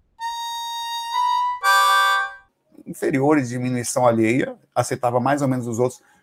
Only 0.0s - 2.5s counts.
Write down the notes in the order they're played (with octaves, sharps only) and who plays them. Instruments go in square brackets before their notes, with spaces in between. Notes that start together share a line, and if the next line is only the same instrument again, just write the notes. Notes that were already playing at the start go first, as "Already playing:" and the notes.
[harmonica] A#5
[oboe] B5
[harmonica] B4 C#5 D6 [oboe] G5
[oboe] G5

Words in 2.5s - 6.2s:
inferiores de diminuição alheia, aceitava mais ou menos os outros,